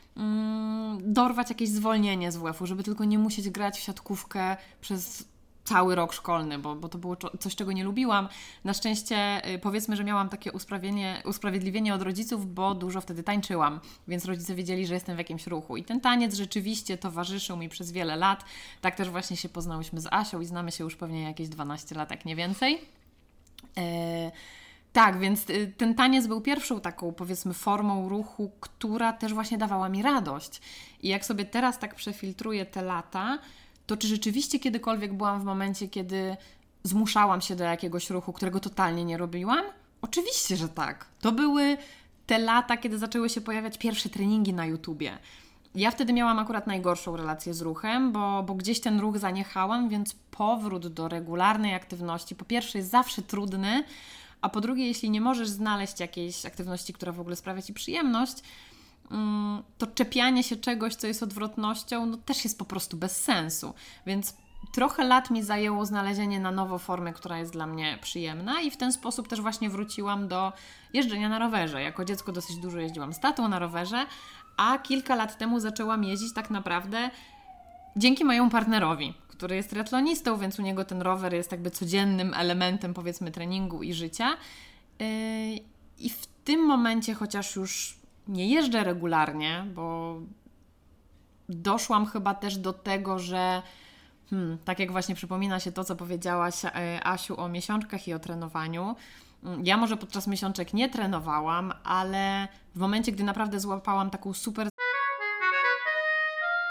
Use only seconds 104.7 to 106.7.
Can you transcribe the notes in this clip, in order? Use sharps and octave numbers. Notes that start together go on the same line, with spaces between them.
B4
C#5
G#4
F#4
C#5
B4
D#5
F5